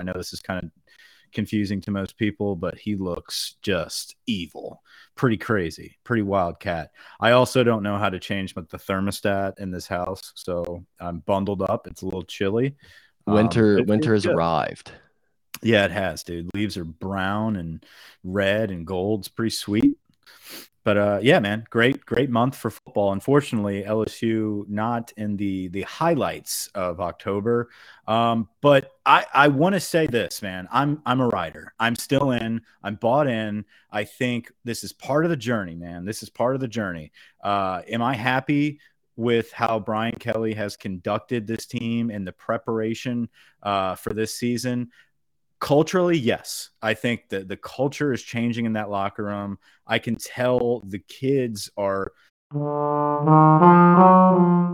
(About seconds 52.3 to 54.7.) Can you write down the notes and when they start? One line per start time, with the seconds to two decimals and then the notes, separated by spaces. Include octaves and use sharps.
52.54 D3
53.25 D#3
53.61 F3
53.97 F#3
54.32 F3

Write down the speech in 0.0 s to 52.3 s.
I know this is kind of confusing to most people, but he looks just evil. Pretty crazy, pretty wild cat. I also don't know how to change the thermostat in this house, so I'm bundled up. It's a little chilly. Winter um, winter has arrived. Yeah, it has, dude. Leaves are brown and red and gold. It's pretty sweet but uh, yeah, man, great, great month for football. Unfortunately, LSU not in the the highlights of October. Um, but I I want to say this, man. I'm I'm a rider. I'm still in. I'm bought in. I think this is part of the journey, man. This is part of the journey. Uh, am I happy? With how Brian Kelly has conducted this team and the preparation uh, for this season, culturally yes. I think that the culture is changing in that locker room. I can tell the kids are